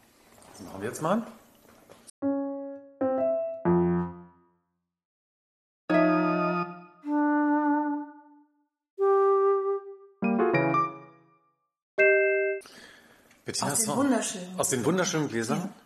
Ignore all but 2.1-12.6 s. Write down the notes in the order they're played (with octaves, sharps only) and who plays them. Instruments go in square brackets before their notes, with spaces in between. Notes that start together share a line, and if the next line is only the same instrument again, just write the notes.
[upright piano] C#4
C4
E5
F2
[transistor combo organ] F3 D#6 [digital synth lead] D#4 [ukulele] C#5 E5
[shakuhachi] D4
[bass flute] G4
[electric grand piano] G3 A#3 D#7
F4 F#4 G#4 A4
C#3 E3 C#4 A#6 D7
D6
[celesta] G4 D#5 G6 C7 E7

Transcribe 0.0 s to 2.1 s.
Das machen wir jetzt mal.